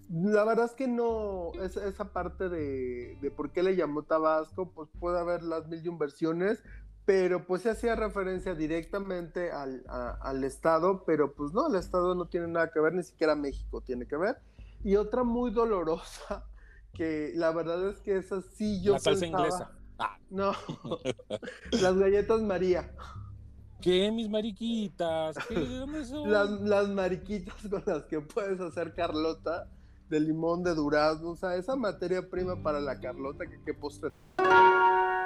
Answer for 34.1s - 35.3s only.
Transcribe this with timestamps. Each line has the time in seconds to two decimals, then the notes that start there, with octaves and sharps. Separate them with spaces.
34.39 F#4
34.44 C#5
34.50 A#4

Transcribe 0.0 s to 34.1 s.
La verdad es que no, esa parte de, de, por qué le llamó Tabasco, pues puede haber las mil y un versiones, pero pues se hacía referencia directamente al, al, Estado, pero pues no, el Estado no tiene nada que ver, ni siquiera México tiene que ver. Y otra muy dolorosa, que la verdad es que esa sí yo... La salsa inglesa. Ah. No, las galletas María. ¿Qué, mis mariquitas? ¿Qué, dónde son? Las, mariquitas con las que puedes hacer Carlota de limón, de durazno, o sea, esa materia prima para la Carlota, que qué postre